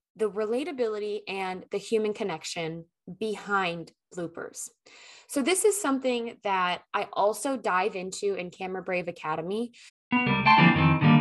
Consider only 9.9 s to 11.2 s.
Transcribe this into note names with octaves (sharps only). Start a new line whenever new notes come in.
B3
C#2 G3 A#4
A3 G5 A5 C6
D3 E3 F3 G3 A#3 C4
F2 D#3 E3 C4
D3 D#3 F#3 G3 A#3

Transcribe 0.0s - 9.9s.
the relatability and the human connection behind bloopers. So, this is something that I also dive into in Camera Brave Academy